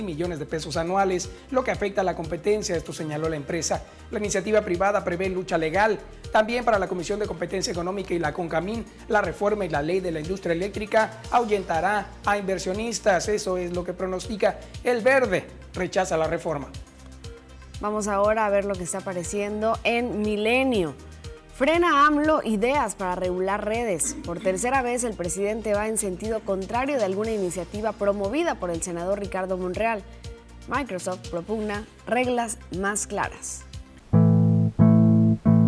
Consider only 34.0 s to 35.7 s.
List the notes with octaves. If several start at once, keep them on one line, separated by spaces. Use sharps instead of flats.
A2 E3 A3
A2 E3 A3
A2 E3 A3